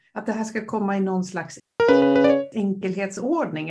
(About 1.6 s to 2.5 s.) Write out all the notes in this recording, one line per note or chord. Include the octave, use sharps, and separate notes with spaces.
A#4
C#3 B4
B4
B4
D5
C#5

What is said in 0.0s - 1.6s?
att det här ska komma i någon slags